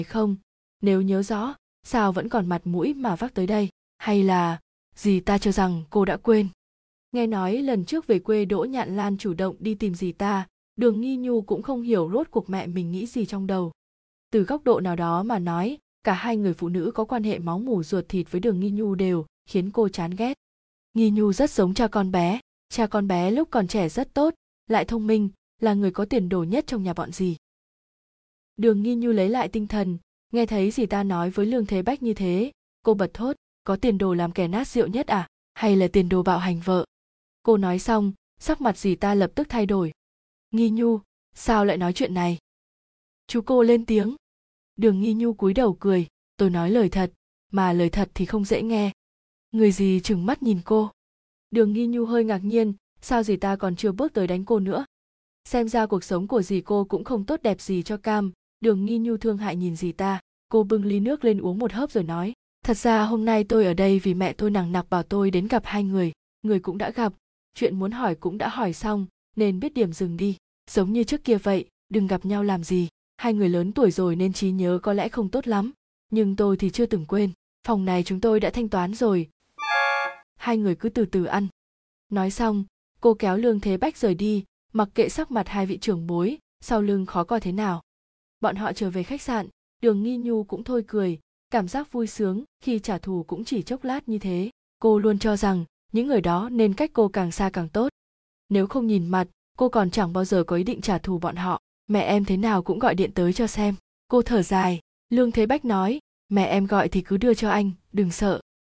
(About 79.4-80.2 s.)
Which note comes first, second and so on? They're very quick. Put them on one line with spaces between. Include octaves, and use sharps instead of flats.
D6 A5 G#5 F5 C#5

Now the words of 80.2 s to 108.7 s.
Hai người cứ từ từ ăn. Nói xong, cô kéo lương thế bách rời đi mặc kệ sắc mặt hai vị trưởng bối, sau lưng khó coi thế nào. Bọn họ trở về khách sạn, đường nghi nhu cũng thôi cười, cảm giác vui sướng khi trả thù cũng chỉ chốc lát như thế. Cô luôn cho rằng, những người đó nên cách cô càng xa càng tốt. Nếu không nhìn mặt, cô còn chẳng bao giờ có ý định trả thù bọn họ. Mẹ em thế nào cũng gọi điện tới cho xem. Cô thở dài, lương thế bách nói, mẹ em gọi thì cứ đưa cho anh, đừng sợ.